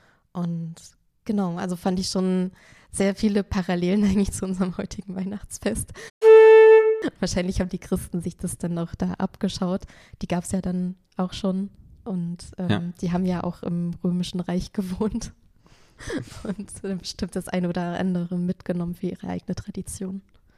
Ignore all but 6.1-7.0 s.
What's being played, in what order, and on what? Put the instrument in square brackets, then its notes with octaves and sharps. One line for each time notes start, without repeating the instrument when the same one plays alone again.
[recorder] A4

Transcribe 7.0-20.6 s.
Wahrscheinlich haben die Christen sich das dann auch da abgeschaut. Die gab es ja dann auch schon und ähm, ja. die haben ja auch im Römischen Reich gewohnt und äh, bestimmt das eine oder andere mitgenommen für ihre eigene Tradition.